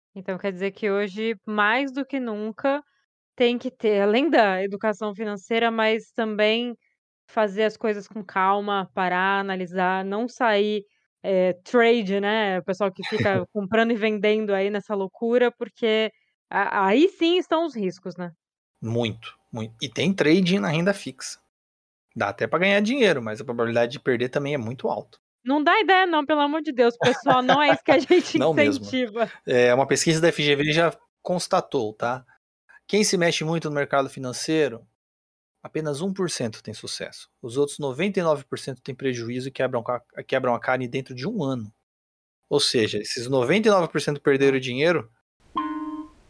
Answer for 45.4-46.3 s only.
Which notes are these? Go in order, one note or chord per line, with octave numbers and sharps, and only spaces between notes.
D4 D#4 C6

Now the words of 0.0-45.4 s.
Então quer dizer que hoje, mais do que nunca, tem que ter, além da educação financeira, mas também fazer as coisas com calma, parar, analisar, não sair eh, trade, né, o pessoal que fica comprando e vendendo aí nessa loucura, porque a aí sim estão os riscos, né. Muito, muito. E tem trading na renda fixa. Dá até para ganhar dinheiro, mas a probabilidade de perder também é muito alta. Não dá ideia não, pelo amor de Deus, pessoal, não é isso que a gente Não mesmo. incentiva. É, uma pesquisa da FGV já constatou, tá? Quem se mexe muito no mercado financeiro, apenas 1% tem sucesso. Os outros 99% têm prejuízo e quebram, quebram a carne dentro de um ano. Ou seja, esses 99% perderam dinheiro